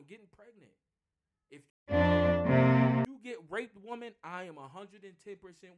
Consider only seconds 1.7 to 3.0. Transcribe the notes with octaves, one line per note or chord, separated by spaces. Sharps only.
F2 D4
C3 A#3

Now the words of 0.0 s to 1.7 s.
and getting pregnant. If